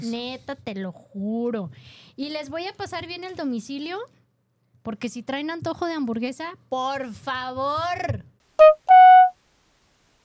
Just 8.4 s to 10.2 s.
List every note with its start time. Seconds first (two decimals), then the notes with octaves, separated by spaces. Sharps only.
8.60 D#5
8.90 F#5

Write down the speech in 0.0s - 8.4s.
Neta, te lo juro. Y les voy a pasar bien el domicilio, porque si traen antojo de hamburguesa, por favor,